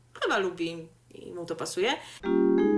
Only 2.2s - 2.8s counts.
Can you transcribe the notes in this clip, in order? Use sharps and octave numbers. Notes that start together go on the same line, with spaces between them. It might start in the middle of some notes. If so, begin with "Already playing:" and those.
G3 A#3 C#4 F4 G4
G#3 D#4 G#4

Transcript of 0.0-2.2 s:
chyba lubi i mu to pasuje.